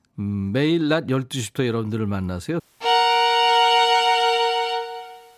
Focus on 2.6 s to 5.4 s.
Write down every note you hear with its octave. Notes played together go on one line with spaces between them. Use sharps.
A#4 F#5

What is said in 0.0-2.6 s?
음, 매일 낮 12시부터 여러분들을 만나세요.